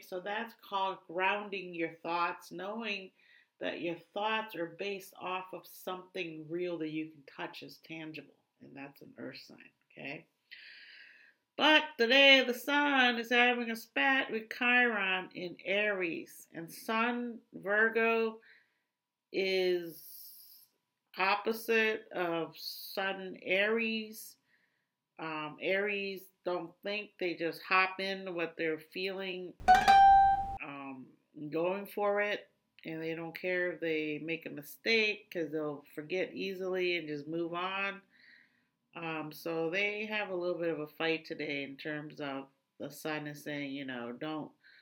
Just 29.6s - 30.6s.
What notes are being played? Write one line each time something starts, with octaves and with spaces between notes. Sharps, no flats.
F#5
G5
G#5
G5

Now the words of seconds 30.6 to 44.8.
um, going for it, and they don't care if they make a mistake because they'll forget easily and just move on. Um, so they have a little bit of a fight today in terms of the sun is saying, you know, don't